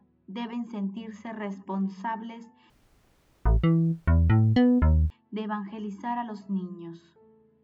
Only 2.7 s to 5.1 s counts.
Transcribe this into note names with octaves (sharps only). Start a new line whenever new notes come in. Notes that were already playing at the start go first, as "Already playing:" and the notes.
A1
E3
E2
A2
B3
D#2